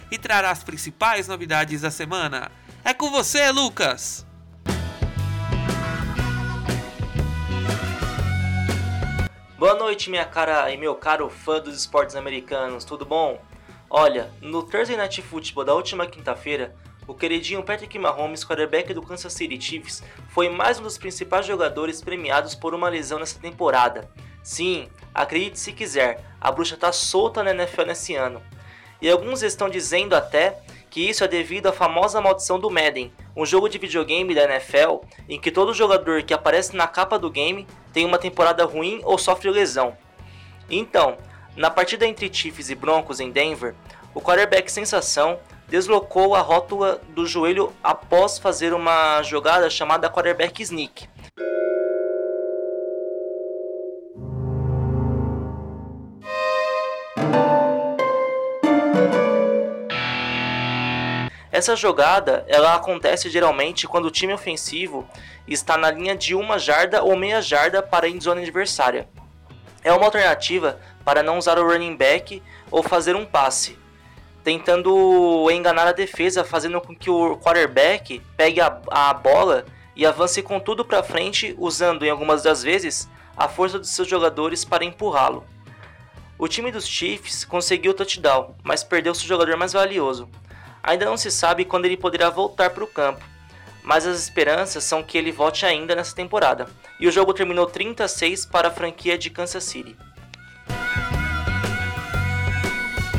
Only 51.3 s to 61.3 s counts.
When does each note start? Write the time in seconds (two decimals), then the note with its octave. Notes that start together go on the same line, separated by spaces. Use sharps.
51.37 F4 F#4 G#4 C5 C#5 D#5
54.18 D#2 G#2 C3
56.25 C5 D#5
57.17 A2 D3 D#3
57.33 C4 B4 D5 A5 A#5
57.99 C5
58.63 D4 D#4 D5 F5
58.93 F#3 B4 C#5
59.12 A3 B4 C#5 D5
59.91 B2 E3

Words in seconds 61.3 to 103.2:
Essa jogada ela acontece geralmente quando o time ofensivo está na linha de uma jarda ou meia jarda para a endzone adversária. É uma alternativa para não usar o running back ou fazer um passe, tentando enganar a defesa, fazendo com que o quarterback pegue a, a bola e avance com tudo para frente, usando em algumas das vezes a força dos seus jogadores para empurrá-lo. O time dos Chiefs conseguiu o touchdown, mas perdeu seu jogador mais valioso. Ainda não se sabe quando ele poderá voltar para o campo, mas as esperanças são que ele volte ainda nessa temporada. E o jogo terminou 36 para a franquia de Kansas City.